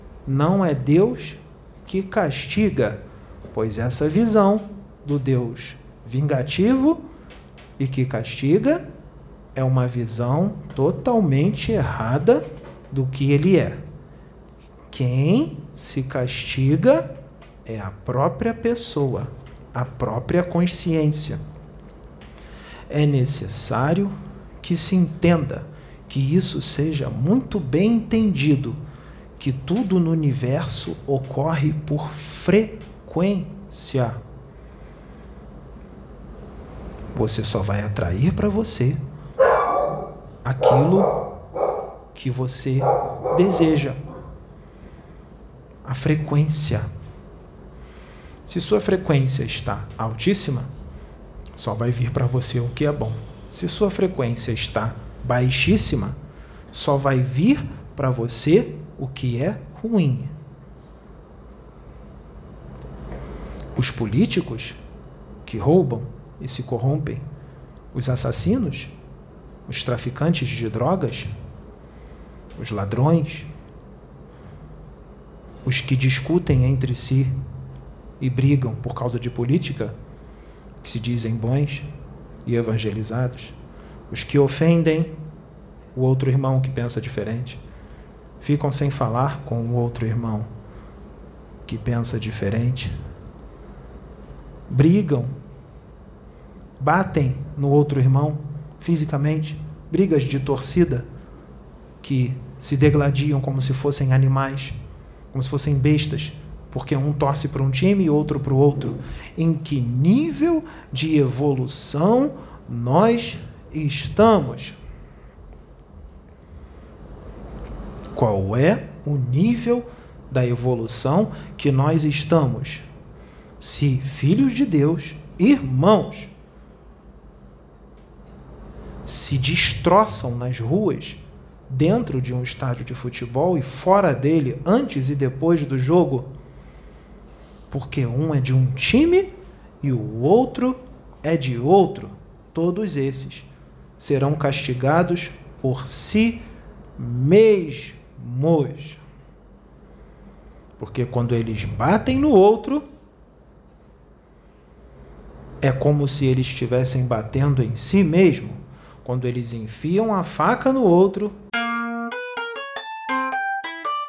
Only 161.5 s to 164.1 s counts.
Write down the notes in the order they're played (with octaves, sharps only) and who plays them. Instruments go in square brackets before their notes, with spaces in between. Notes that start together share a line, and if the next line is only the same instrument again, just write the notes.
[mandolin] A#3
B4
A#4
C#5
A5
C4
G5
E4
D5